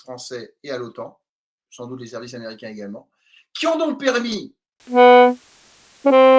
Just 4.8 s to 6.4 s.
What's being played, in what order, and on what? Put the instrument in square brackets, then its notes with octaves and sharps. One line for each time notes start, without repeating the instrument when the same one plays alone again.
[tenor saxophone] B3
C#4
C4